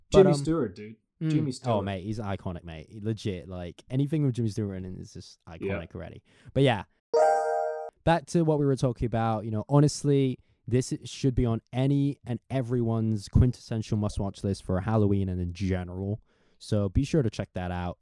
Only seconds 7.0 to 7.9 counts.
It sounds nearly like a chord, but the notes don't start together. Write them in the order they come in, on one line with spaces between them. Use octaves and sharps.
A#4 D#5 F5 G5